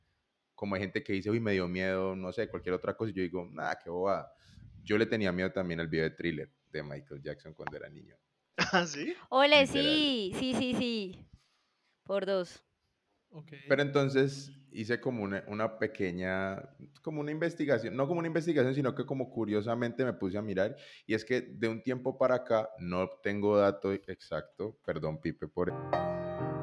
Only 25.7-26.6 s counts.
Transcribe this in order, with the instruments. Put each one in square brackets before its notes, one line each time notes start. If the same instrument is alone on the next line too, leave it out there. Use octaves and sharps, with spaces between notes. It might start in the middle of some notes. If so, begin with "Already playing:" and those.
Already playing: [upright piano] F2 C3 D#3 D5 F5
F2 D#5 G5
C3 D#3